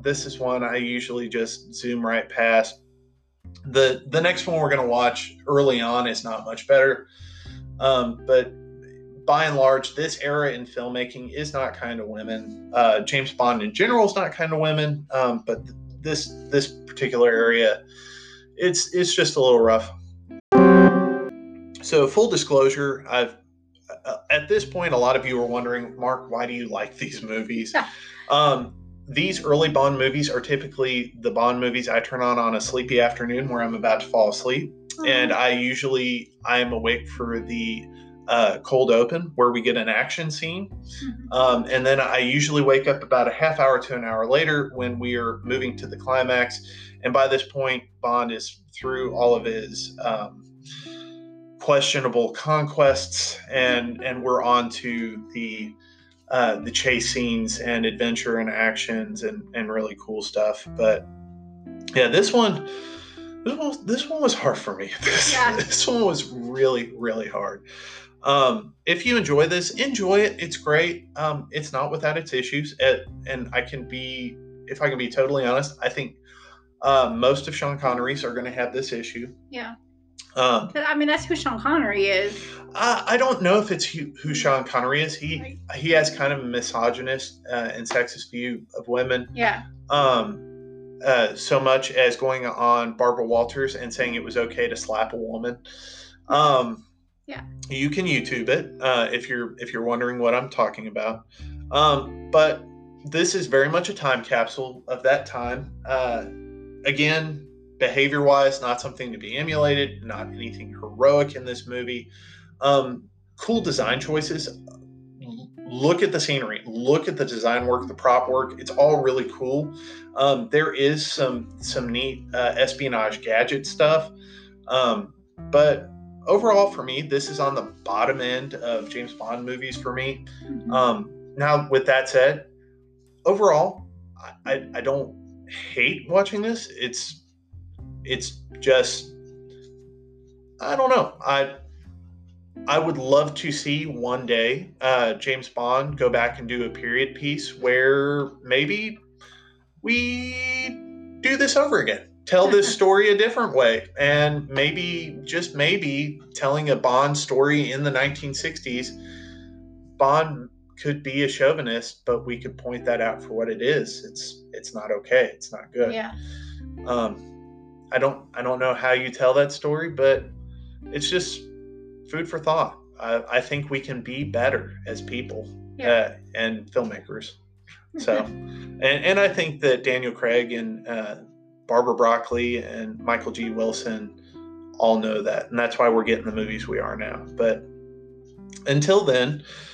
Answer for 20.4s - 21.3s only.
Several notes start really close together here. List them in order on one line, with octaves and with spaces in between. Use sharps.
G4 C4 F#3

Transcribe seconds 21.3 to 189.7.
So, full disclosure, I've uh, at this point, a lot of you are wondering, Mark, why do you like these movies? Um, these early Bond movies are typically the Bond movies I turn on on a sleepy afternoon where I'm about to fall asleep, and I usually I am awake for the uh, cold open where we get an action scene, Mhm. um, and then I usually wake up about a half hour to an hour later when we are moving to the climax. And by this point, Bond is through all of his um, questionable conquests, and and we're on to the uh, the chase scenes and adventure and actions and and really cool stuff. But yeah, this one. This one, was, this one was hard for me. This, Yeah. this one was really, really hard. Um, if you enjoy this, enjoy it. It's great. Um, it's not without its issues. It, and I can be, if I can be totally honest, I think uh, most of Sean Connery's are going to have this issue. Yeah. Um, I mean, that's who Sean Connery is. I, I don't know if it's who, who Sean Connery is. He he has kind of a misogynist uh, and sexist view of women. Yeah. Um, uh, so much as going on Barbara Walters and saying it was okay to slap a woman. Um, Yeah. you can YouTube it uh, if you're if you're wondering what I'm talking about. Um, but this is very much a time capsule of that time. Uh, again, behavior wise, not something to be emulated, not anything heroic in this movie. Um, cool design choices. Look at the scenery, look at the design work, the prop work. It's all really cool. Um, there is some some neat uh, espionage gadget stuff, um, but overall for me, this is on the bottom end of James Bond movies for me. Mhm. Um, now, with that said, overall, I, I, I don't hate watching this. It's it's just I don't know. I I would love to see one day uh, James Bond go back and do a period piece where maybe we do this over again. Tell this story a different way, and maybe just maybe telling a Bond story in the 1960s. Bond could be a chauvinist, but we could point that out for what it is. It's it's not okay. It's not good. Yeah. Um, I don't I don't know how you tell that story, but it's just food for thought. I, I think we can be better as people Yeah. uh, and filmmakers. So, and, and I think that Daniel Craig and uh, Barbara Broccoli and Michael G. Wilson all know that, and that's why we're getting the movies we are now. But until then,